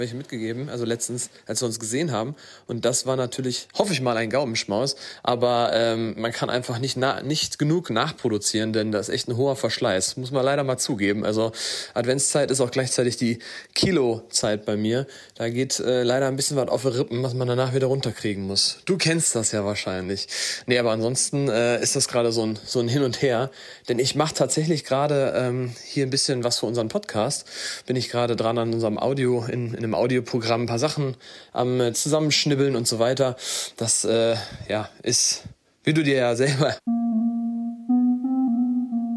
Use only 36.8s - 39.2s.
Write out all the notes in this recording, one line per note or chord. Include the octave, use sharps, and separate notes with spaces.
A#3
A3
A#3
B3
C4
A#3
B3
A#3